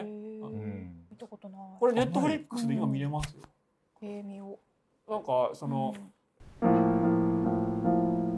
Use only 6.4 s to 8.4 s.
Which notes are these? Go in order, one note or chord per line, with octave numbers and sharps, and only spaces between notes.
A2 F3 A#3
A2 F3 A#3
A2 F3 A#3
A2 F3 A#3